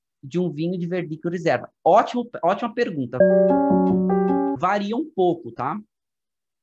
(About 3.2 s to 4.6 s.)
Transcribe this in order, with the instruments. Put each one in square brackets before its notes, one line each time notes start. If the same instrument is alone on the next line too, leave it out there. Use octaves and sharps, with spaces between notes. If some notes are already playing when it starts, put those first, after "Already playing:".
Already playing: [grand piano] F#3 [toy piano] D5
[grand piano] G4
C#4
F#3
F#3
G4
C#4